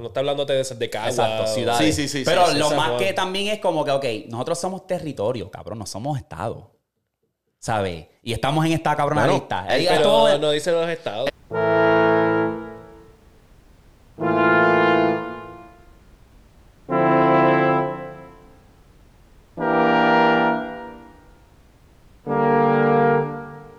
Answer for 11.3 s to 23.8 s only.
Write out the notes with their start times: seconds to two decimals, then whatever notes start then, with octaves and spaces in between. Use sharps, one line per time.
11.51 A2 E3 A3 E4 A#4
14.20 A2 E3 A#3 F4
16.89 D3 F3 C4 E4
19.58 E3 A#3 D4 G4 A#4
22.26 D3 G3 A#3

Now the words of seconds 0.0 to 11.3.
No está hablando de, de Cagua. Exacto, ciudades. Sí, sí, sí, Pero sí, lo más Juan. que también es como que, ok, nosotros somos territorio, cabrón, no somos estado. ¿Sabes? Y estamos en esta cabrona Bueno, lista. el- Ahí Pero todo- no dice los estados.